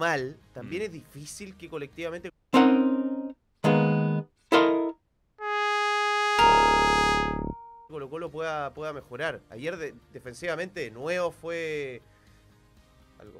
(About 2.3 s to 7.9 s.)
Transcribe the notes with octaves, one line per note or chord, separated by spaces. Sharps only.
C4 C#4 D#4 A#4 F#5
D#3 G#3 A#3 B3
E4 A4 A#4 D#5 F5 C6
G#4
D1 A#4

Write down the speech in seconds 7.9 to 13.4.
Colo Colo pueda, pueda mejorar. Ayer de- defensivamente de nuevo fue... Algo